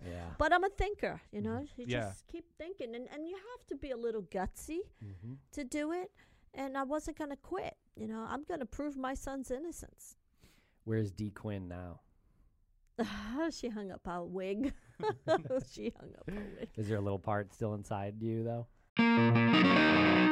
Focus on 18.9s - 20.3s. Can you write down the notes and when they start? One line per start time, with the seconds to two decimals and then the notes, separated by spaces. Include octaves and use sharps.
18.99 A#3
19.17 A#2
19.35 A#3
19.53 F#3 D#4
19.64 C#4
19.70 A#3
19.76 D#4
19.89 F#2
20.06 F#3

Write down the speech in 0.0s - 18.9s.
Yeah. But I'm a thinker, you know. You Yeah. just keep thinking, and, and you have to be a little gutsy hmm to do it. And I wasn't going to quit. You know, I'm going to prove my son's innocence. Where's Dee Quinn now? she hung up our wig. she hung up a wig. Is there a little part still inside you though?